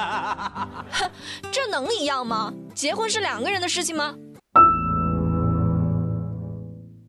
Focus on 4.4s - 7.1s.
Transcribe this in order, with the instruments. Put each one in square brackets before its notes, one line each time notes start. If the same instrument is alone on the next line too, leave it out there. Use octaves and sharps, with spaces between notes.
[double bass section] A1 E2 G#2 [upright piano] E6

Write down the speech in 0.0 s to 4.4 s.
哼，这能一样吗？结婚是两个人的事情吗？